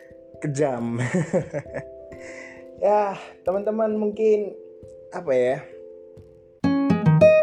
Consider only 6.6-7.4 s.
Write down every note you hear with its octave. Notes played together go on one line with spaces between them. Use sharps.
C#4
G#3
D#3
D#5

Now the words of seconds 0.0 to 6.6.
kejam. Ya teman-teman mungkin apa ya